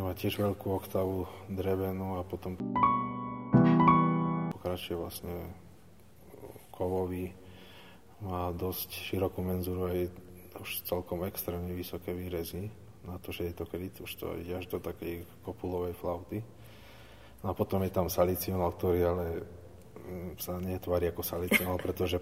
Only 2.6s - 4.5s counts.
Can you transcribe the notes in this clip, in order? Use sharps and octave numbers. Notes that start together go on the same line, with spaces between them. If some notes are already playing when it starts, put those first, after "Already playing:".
Already playing: B2 G3 D4
B5
C#6
E3 G3 B3
B5
C#6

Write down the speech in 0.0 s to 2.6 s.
má tiež veľkú oktavu drevenú a potom